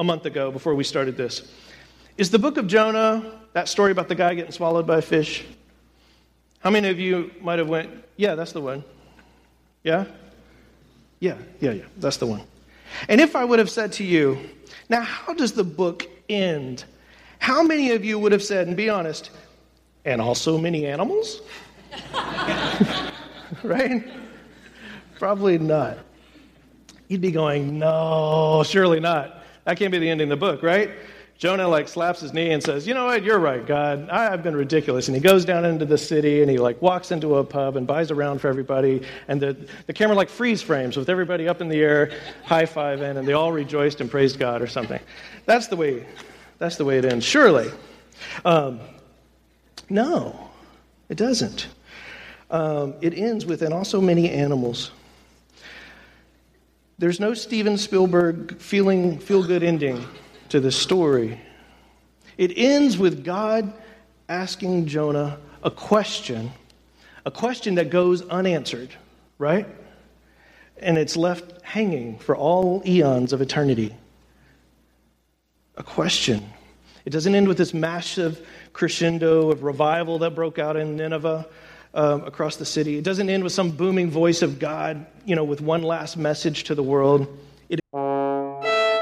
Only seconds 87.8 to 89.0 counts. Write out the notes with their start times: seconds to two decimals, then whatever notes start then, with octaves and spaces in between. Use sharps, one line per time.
87.94 C#3
88.63 A4 E5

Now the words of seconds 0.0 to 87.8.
month ago before we started this, is the book of Jonah that story about the guy getting swallowed by a fish? How many of you might have went, yeah, that's the one? Yeah? Yeah, yeah, yeah, that's the one. And if I would have said to you, now how does the book end? How many of you would have said, and be honest, and also many animals? right? Probably not. You'd be going, no, surely not. That can't be the ending of the book, right? Jonah like slaps his knee and says, "You know what? You're right, God. I, have been ridiculous." And he goes down into the city and he like walks into a pub and buys a round for everybody. And the, the camera like freeze frames with everybody up in the air, high fiving, and they all rejoiced and praised God or something. That's the way. That's the way it ends. Surely, um, no, it doesn't. Um, it ends with and also many animals. There's no Steven Spielberg feeling feel good ending to this story. It ends with God asking Jonah a question, a question that goes unanswered, right? And it's left hanging for all eons of eternity. A question. It doesn't end with this massive crescendo of revival that broke out in Nineveh um, across the city. It doesn't end with some booming voice of God, you know, with one last message to the world. It